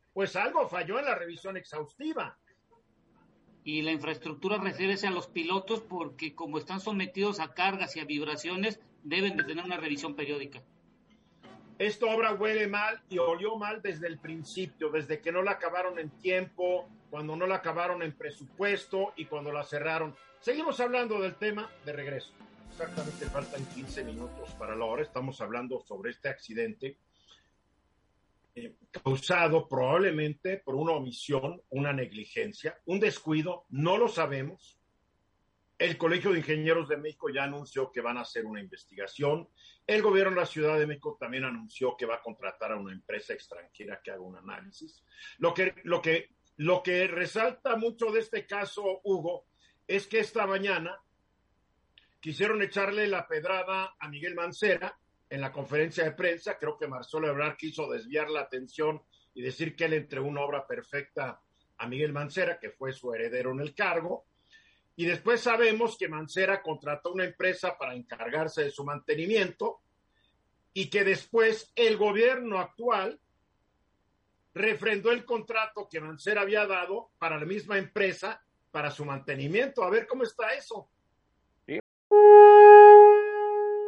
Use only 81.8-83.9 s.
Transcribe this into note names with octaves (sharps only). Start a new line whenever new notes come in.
G#4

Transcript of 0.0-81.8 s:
Pues algo falló en la revisión exhaustiva. y la infraestructura refiere a los pilotos porque como están sometidos a cargas y a vibraciones, deben de tener una revisión periódica. Esta obra huele mal y olió mal desde el principio, desde que no la acabaron en tiempo, cuando no la acabaron en presupuesto y cuando la cerraron. Seguimos hablando del tema de regreso. Exactamente faltan 15 minutos para la hora. Estamos hablando sobre este accidente causado probablemente por una omisión, una negligencia, un descuido, no lo sabemos. El Colegio de Ingenieros de México ya anunció que van a hacer una investigación. El gobierno de la Ciudad de México también anunció que va a contratar a una empresa extranjera que haga un análisis. Lo que, lo que, lo que resalta mucho de este caso, Hugo, es que esta mañana quisieron echarle la pedrada a Miguel Mancera en la conferencia de prensa. Creo que Marcelo Ebrard quiso desviar la atención y decir que él entregó una obra perfecta a Miguel Mancera, que fue su heredero en el cargo. Y después sabemos que Mancera contrató una empresa para encargarse de su mantenimiento y que después el gobierno actual refrendó el contrato que Mancera había dado para la misma empresa para su mantenimiento. A ver cómo está eso. Sí,